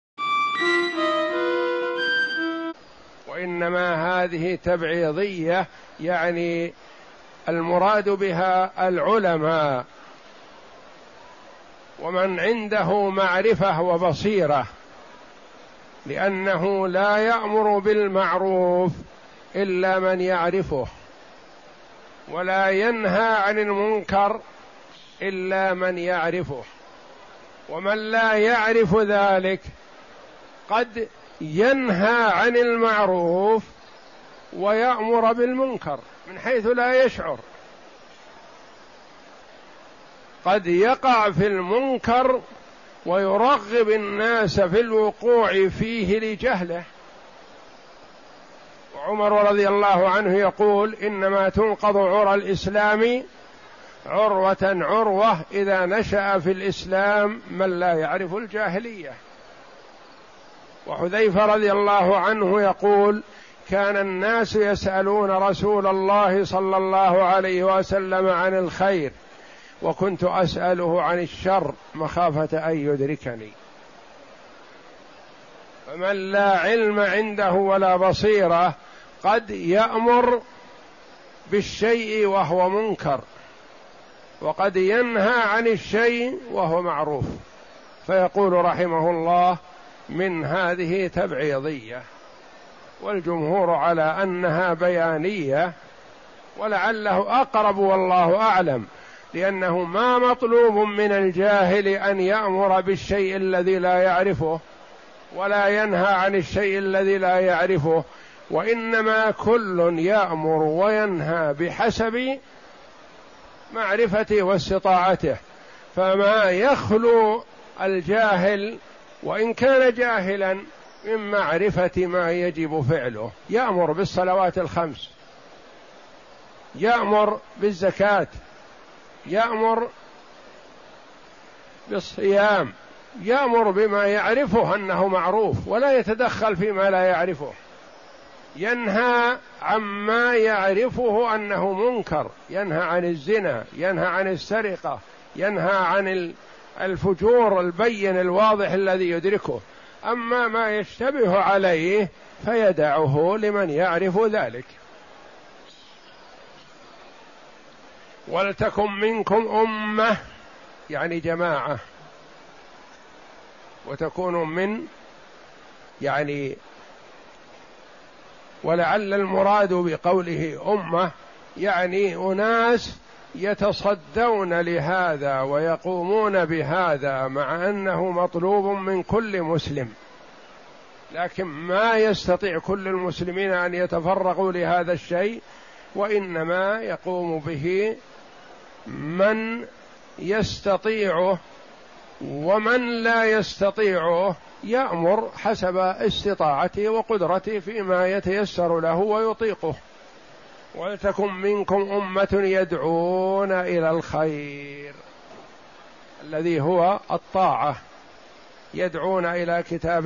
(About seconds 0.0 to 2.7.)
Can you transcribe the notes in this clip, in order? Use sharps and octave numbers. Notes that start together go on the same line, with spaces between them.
D6
F4 B6
E4 D#5
F4 B4
G6
E4